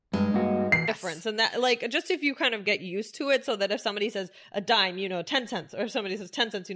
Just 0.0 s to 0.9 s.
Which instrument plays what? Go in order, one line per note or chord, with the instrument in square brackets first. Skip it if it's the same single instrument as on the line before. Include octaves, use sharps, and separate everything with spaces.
[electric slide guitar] G2 [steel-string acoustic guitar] G#3 D#4
[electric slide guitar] G2 F#4 [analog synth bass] A#3
[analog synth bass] E3 [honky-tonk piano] C7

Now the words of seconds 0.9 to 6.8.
difference. And that, like, just if you kind of get used to it, so that if somebody says a dime, you know, ten cents, or if somebody says ten cents, you